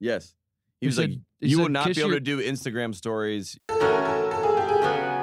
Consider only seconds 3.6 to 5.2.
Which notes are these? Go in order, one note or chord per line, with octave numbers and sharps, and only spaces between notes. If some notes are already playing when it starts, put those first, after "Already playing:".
A4
A2 E3 A3 C#4 F#4 A#4
A4
A4
G#4
G4
G#4
C#3 F#3 B3